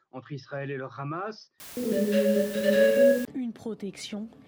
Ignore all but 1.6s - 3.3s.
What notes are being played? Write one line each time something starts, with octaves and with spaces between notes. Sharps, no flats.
B3
A3
G#3 D5
C#5
D5
G#3 C#5
D5
A3 C#5
B3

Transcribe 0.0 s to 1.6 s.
entre Israël et le Hamas.